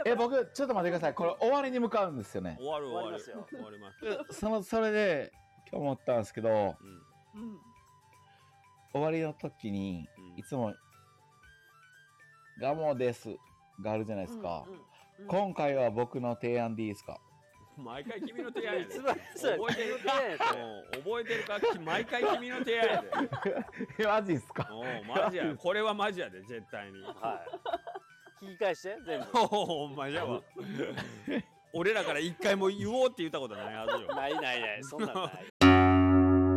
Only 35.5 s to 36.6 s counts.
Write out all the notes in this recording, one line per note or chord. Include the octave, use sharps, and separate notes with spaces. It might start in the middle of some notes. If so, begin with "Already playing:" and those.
F#2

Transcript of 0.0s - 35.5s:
え僕ちょっと待ってください。これ終わりに向かうんですよね。終わる終わる。終わります終わります。そのそれで今日思ったんですけどうん。うん終わりの時にうん。いつも「ガモです」があるじゃないですか、うんうんうん今回は僕の提案でいいですか？毎回君の提案や 覚えてる手やそれうん覚えてるか？き毎回君の提案やで。え マジっすか？おうマジや。これはマジやで絶対に。はい。聞き返して全部。ほんまじゃわ。俺らから一回も言おうって言ったことないはずよ。ないないない。そんなんない。